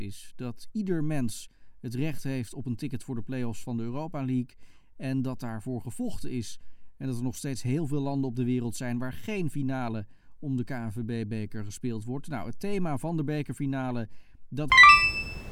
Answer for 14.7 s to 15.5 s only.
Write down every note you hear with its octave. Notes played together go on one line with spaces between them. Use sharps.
C6
B6
D6
E7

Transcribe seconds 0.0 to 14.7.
is. Dat ieder mens het recht heeft op een ticket voor de play-offs van de Europa League en dat daarvoor gevochten is. En dat er nog steeds heel veel landen op de wereld zijn waar geen finale om de KNVB-beker gespeeld wordt. Nou, het thema van de bekerfinale, dat